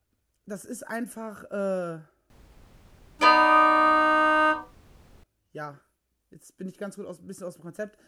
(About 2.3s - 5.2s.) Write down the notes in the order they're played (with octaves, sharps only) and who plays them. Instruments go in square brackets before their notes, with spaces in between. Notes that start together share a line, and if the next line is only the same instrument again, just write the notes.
[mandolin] B3 D5 [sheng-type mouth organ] D#4